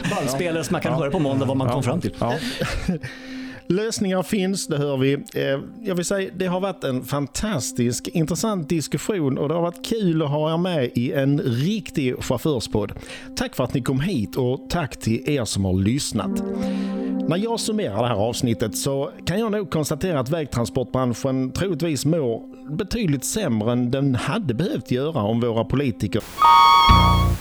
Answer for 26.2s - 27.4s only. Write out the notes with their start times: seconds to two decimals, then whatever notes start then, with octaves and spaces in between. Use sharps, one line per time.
26.42 A#5 C#6 D#6
26.89 A#1 F2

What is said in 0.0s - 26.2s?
Bandspelare som man kan höra på måndag vad man kom fram till. Lösningar finns, det hör vi. Eh, jag vill säga, det har varit en fantastisk, intressant diskussion och det har varit kul att ha er med i en riktig chaufförspodd. Tack för att ni kom hit och tack till er som har lyssnat. När jag summerar det här avsnittet så kan jag nog konstatera att vägtransportbranschen troligtvis mår betydligt sämre än den hade behövt göra om våra politiker